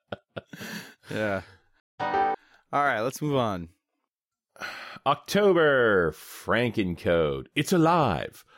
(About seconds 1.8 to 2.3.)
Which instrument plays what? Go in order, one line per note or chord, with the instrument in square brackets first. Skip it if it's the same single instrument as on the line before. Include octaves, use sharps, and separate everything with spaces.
[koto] G3 B3 D#4
[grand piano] G4 A4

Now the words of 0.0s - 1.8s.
yeah.